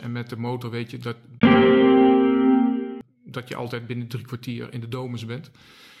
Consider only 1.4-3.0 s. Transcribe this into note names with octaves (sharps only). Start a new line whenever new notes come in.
A#3 C4 G4